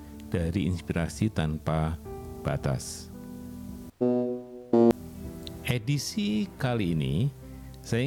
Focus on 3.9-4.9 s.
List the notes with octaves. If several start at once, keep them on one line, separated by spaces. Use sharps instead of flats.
B2
A#2